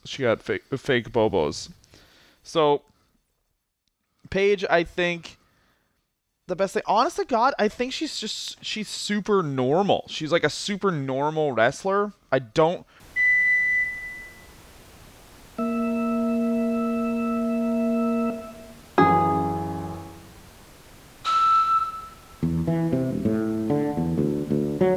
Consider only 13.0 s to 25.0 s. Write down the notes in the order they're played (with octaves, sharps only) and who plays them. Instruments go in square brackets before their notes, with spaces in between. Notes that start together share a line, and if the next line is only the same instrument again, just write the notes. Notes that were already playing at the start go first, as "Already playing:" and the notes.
[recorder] B6
[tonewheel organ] A#3 E5
[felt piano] A1 F#2 [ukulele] G#4
[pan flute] E6
[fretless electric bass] E2
E3
C3
E1
A2
D3
E2
D2
D2
F#3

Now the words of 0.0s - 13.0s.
She got fake fake bobos. So Paige, I think the best thing honest to god i think she's just she's super normal she's like a super normal wrestler i don't